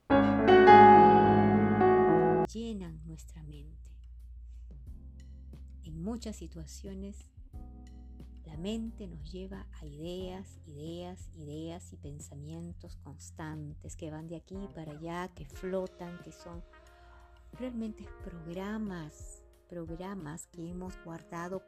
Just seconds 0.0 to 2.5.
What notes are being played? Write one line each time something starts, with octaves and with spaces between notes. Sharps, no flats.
G#1 C#4 C#5
A3
F#4 F#5
G#2 G#4 G#5
E3
G#1
A3
G#2 F#4 F#5
E3